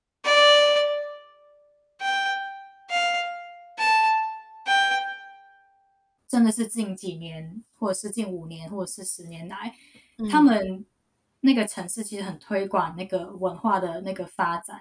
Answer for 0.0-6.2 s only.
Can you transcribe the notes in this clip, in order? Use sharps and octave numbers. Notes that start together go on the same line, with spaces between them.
D5
G5
F5
A5
G5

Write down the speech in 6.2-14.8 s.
真的是近几年，或者是近五年，或者是十年来，嗯、他们那个城市其实很推广那个文化的那个发展。